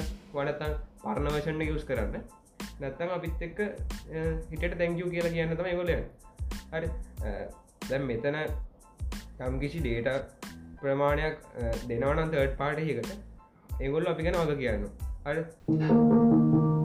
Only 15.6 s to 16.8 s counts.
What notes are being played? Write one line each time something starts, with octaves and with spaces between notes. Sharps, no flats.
D#3
A#3
A#3
D#3
D#3